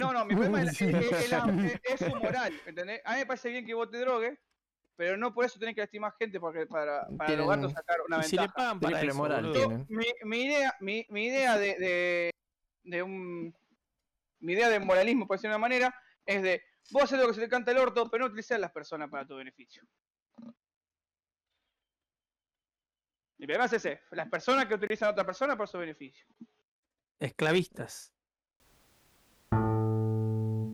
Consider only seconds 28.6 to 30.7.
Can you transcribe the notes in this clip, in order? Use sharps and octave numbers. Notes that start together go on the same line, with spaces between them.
A2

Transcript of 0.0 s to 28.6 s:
no, no, mi problema es, es- es- es la- es- es su moral, ¿entendés? A mí me parece bien que vos te drogues, pero no por eso tenés que lastimar gente porque para, para Tienen- sacar una Y si le ventaja. pagan para eso, moral mi, mi idea, mi, mi idea de, de, de un mi idea de moralismo, por decirlo de una manera, es de vos haces lo que se te canta el orto, pero no utilizar a las personas para tu beneficio. Mi problema es ese, las personas que utilizan a otra persona para su beneficio. Esclavistas.